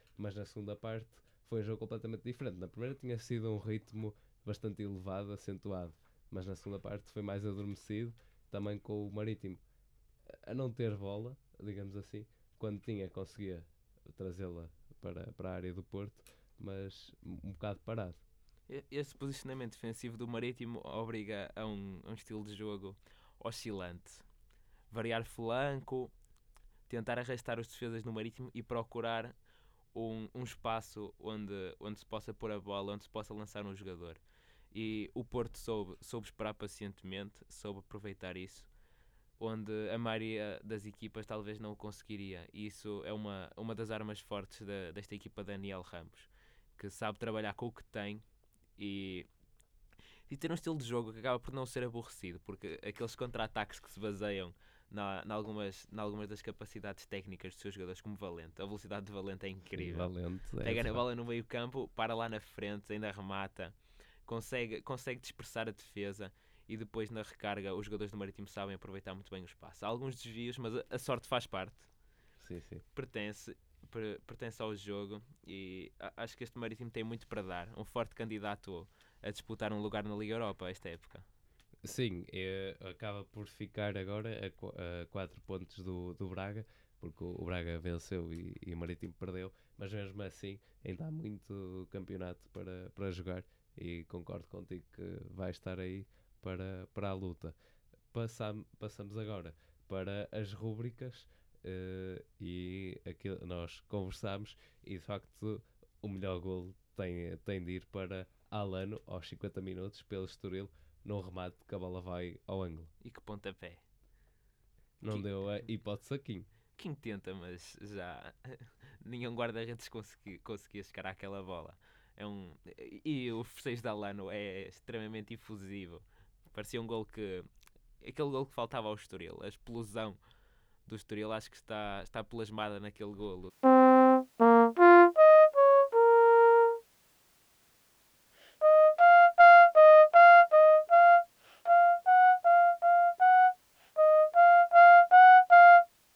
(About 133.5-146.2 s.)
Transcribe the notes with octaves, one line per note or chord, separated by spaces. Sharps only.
C4
A#3
F4
D#5
C#5
A#4
D#5
F5
F5
D#5
F5
D#5
F5
F5
F#5
F5
F5
F#5
D#5
F5
F5
F#5
F5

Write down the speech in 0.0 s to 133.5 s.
Mas na segunda parte foi um jogo completamente diferente. Na primeira tinha sido um ritmo bastante elevado, acentuado, mas na segunda parte foi mais adormecido, também com o Marítimo a não ter bola, digamos assim, quando tinha conseguia trazê-la para, para a área do Porto, mas um bocado parado. Esse posicionamento defensivo do Marítimo obriga a um, a um estilo de jogo oscilante. Variar flanco, tentar arrastar os defesas no marítimo e procurar um, um espaço onde, onde se possa pôr a bola, onde se possa lançar um jogador. E o Porto soube, soube esperar pacientemente, soube aproveitar isso, onde a maioria das equipas talvez não o conseguiria. E isso é uma, uma das armas fortes da, desta equipa Daniel Ramos, que sabe trabalhar com o que tem e, e ter um estilo de jogo que acaba por não ser aborrecido, porque aqueles contra-ataques que se baseiam na, na, algumas, na algumas das capacidades técnicas dos seus jogadores, como Valente. A velocidade de Valente é incrível. Valente, é Pega na bola no meio campo, para lá na frente, ainda remata, consegue, consegue dispersar a defesa e depois na recarga os jogadores do Marítimo sabem aproveitar muito bem o espaço. Há alguns desvios, mas a, a sorte faz parte. Sim, sim. Pertence, per, pertence ao jogo e acho que este Marítimo tem muito para dar. Um forte candidato a disputar um lugar na Liga Europa esta época. Sim, é, acaba por ficar agora a 4 pontos do, do Braga, porque o, o Braga venceu e, e, o Marítimo perdeu, mas mesmo assim ainda há muito campeonato para, para jogar e concordo contigo que vai estar aí para, para a luta. Passam, passamos agora para as rúbricas uh, e aqui nós conversamos e de facto o melhor gol tem, tem de ir para Alano aos 50 minutos pelo Estoril num remate que a bola vai ao ângulo. E que pontapé. Não que... deu a hipótese aqui. Quem tenta, mas já nenhum guarda-redes conseguia, conseguia chegar àquela bola. É um... E o festejo da Alano é extremamente efusivo. Parecia um gol que. Aquele gol que faltava ao Estoril, a explosão do Estoril, acho que está, está plasmada naquele golo